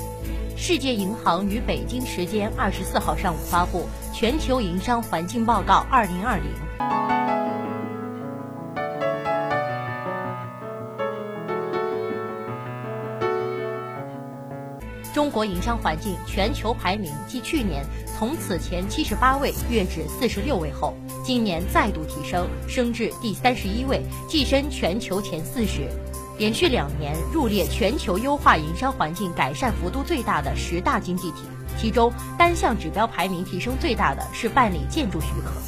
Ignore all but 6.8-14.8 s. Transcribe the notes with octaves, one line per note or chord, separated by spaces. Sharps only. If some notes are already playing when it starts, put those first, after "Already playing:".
Already playing: C#3 B3 G#5 B5
G#3 A5 C#6
B3 F#5 A5
G#3 E5 G#5
A2
A2
A2
B3
C#3
B3
E3
A3 D5 F#5
D3
C#5 E5
A3
E5 G#5
D3
B2 D5 F#5
B2
B2
F#3
B2
B2
A3
B2
G#3 A4 C#5
G#3
E3
F#4 A4
G#3
A3 F#4 A4
A2
A2
A2
B2
B2
A3
A3
B2 F#4 A4
B2
A3
A3
C#3
B3
C#3
C#3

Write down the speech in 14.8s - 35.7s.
中国营商环境全球排名继去年从此前七十八位跃至四十六位后，今年再度提升，升至第三十一位，跻身全球前四十，连续两年入列全球优化营商环境改善幅度最大的十大经济体。其中单项指标排名提升最大的是办理建筑许可，